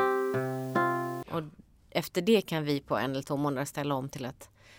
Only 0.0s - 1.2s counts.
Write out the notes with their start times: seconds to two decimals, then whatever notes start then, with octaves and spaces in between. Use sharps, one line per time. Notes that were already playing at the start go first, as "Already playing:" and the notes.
Already playing: C4 G4
0.34 C3
0.75 C4 F4